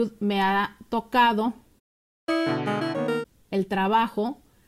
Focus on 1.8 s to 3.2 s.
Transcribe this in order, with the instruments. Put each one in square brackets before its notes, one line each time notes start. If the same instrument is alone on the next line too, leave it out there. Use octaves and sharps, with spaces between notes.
[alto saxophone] E4 [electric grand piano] D5 D#6 C#7
[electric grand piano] B2 D3
[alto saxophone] G#3
E4
[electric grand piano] D#3 A#3 B3 [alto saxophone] C#5
[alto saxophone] A#4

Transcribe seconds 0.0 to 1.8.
me ha tocado